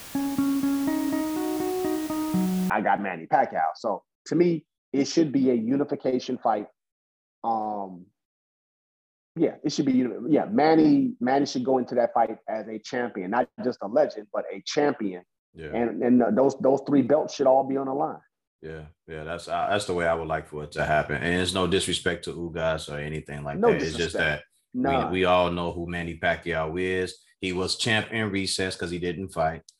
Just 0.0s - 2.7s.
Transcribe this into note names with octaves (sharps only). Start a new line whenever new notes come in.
C#4
C#4
C#4
D#4
D#4
F#4
F#4
D#4
D#4
F#3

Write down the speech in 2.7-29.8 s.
I got Manny Pacquiao. So to me, it should be a unification fight. Um, yeah, it should be. Yeah, Manny Manny should go into that fight as a champion, not just a legend, but a champion. Yeah. And and those those three belts should all be on the line. Yeah, yeah, that's uh, that's the way I would like for it to happen. And it's no disrespect to Ugas or anything like no that. Disrespect. It's just that nah. we, we all know who Manny Pacquiao is. He was champ in recess because he didn't fight.